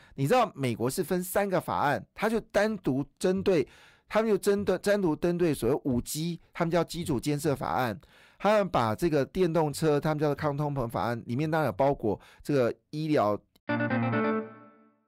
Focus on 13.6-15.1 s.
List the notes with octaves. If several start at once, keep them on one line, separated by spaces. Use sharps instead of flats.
A#2 D4
D4
A#2 C4
C4
A3 D4
D4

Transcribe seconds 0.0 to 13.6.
你知道美国是分三个法案，他就单独针对，他们就针对单独针对所谓五 G，他们叫基础建设法案，他们把这个电动车，他们叫做抗通膨法案，里面当然有包括这个医疗。